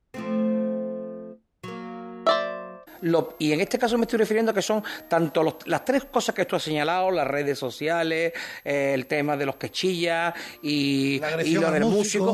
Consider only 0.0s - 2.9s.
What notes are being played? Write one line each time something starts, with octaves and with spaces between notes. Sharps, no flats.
F3 A3 C4
F#3 A#3
C5 D5 E5